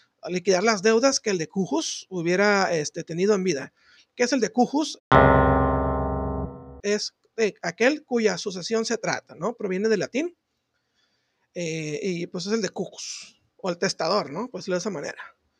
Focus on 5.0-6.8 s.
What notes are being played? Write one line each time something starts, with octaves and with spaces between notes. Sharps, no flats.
C#2 F#2 C3